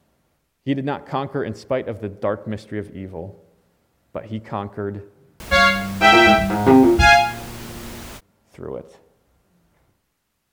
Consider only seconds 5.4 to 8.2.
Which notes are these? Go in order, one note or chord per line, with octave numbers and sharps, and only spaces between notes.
G2 C#5 F5
G#2 E5 G5
A#2
G#2
G2
G#2
C3
A#2
A#2 F5 G#5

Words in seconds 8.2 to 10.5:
through it.